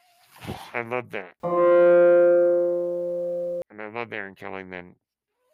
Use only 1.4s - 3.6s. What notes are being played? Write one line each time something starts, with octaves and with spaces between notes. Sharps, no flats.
F3 D5